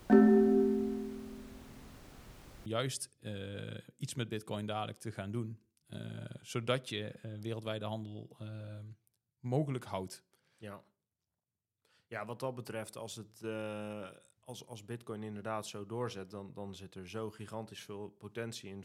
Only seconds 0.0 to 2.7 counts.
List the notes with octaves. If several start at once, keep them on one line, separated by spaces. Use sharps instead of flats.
A3 C4 G4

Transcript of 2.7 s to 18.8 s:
juist uh, iets met Bitcoin dadelijk te gaan doen. zodat je wereldwijde handel mogelijk houdt. Ja. ja, wat dat betreft, als, het, als, als Bitcoin inderdaad zo doorzet, dan, dan zit er zo gigantisch veel potentie in